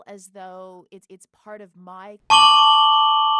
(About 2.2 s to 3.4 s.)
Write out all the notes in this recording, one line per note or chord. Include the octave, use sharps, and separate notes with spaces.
A5 C#6 D6 F#7 G7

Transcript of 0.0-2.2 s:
as though it's it's part of my